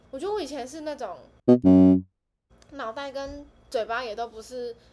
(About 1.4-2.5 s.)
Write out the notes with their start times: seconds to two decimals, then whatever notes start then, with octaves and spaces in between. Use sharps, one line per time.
1.48 B2
1.65 F#2